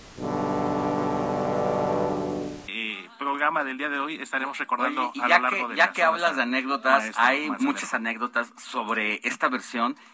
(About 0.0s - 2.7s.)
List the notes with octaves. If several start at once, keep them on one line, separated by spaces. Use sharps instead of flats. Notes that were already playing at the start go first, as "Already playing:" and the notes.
B1 G2 B2 D3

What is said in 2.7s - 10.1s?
eh, programa del día de hoy estaremos recordando Oye, a lo largo que, de ya que hablas de anécdotas, maestro hay muchas anécdotas sobre esta versión